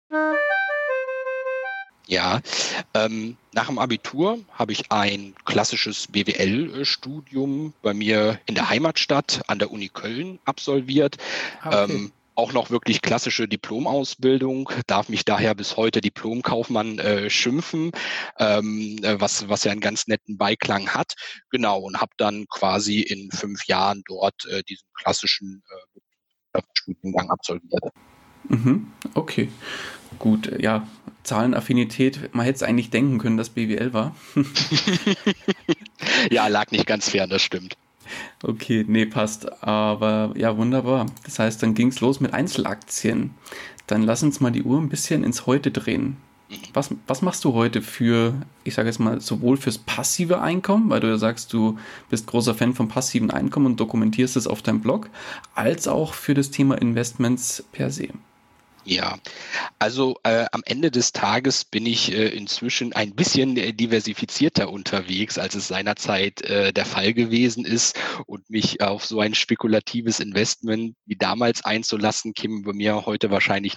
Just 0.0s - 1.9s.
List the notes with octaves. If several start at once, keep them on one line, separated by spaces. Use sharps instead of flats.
D#4
D5
G5
D5
C5
C5
C5
C5
G5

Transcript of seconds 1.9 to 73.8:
Ja, ähm, nach dem Abitur habe ich ein klassisches BWL-Studium bei mir in der Heimatstadt an der Uni Köln absolviert. Ah, okay. ähm, auch noch wirklich klassische Diplomausbildung, darf mich daher bis heute Diplomkaufmann äh, schimpfen, ähm, äh, was, was ja einen ganz netten Beiklang hat. Genau, und habe dann quasi in fünf Jahren dort äh, diesen klassischen äh, Studiengang absolviert. Mhm, okay, gut, ja, Zahlenaffinität, man hätte es eigentlich denken können, dass BWL war. ja, lag nicht ganz fern, das stimmt. Okay, nee, passt. Aber ja, wunderbar. Das heißt, dann ging es los mit Einzelaktien. Dann lass uns mal die Uhr ein bisschen ins Heute drehen. Was, was machst du heute für, ich sage jetzt mal, sowohl fürs passive Einkommen, weil du ja sagst, du bist großer Fan vom passiven Einkommen und dokumentierst es auf deinem Blog, als auch für das Thema Investments per se? Ja, also äh, am Ende des Tages bin ich äh, inzwischen ein bisschen äh, diversifizierter unterwegs, als es seinerzeit äh, der Fall gewesen ist. Und mich auf so ein spekulatives Investment wie damals einzulassen, käme bei mir heute wahrscheinlich